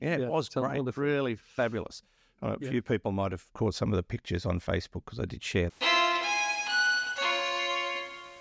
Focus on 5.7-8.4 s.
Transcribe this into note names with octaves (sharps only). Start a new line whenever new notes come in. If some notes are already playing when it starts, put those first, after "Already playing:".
E4 F4
G#5
F#6
F4 C#5